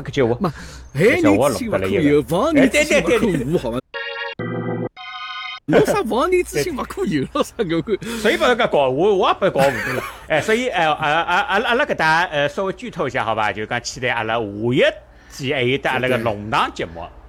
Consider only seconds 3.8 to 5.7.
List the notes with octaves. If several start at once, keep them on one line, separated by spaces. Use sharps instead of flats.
A#4 C#5 G#5 A#5
A#2 E3 F3 B3 G4
F#5 C6 D#6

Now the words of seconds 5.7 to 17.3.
侬啥防人之心勿可有？啥搿个？所以勿要搿搞，我我也不搞糊涂了。哎，所以哎，阿阿阿阿拉搿搭呃稍微剧透一下，好伐？就讲期待阿拉下一季还有得阿拉个龙堂节目，